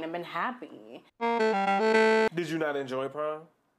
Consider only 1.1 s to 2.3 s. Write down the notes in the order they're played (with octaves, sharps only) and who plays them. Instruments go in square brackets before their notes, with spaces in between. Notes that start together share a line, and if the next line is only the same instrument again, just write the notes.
[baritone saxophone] A#3
A3
G3
G3
A3
A3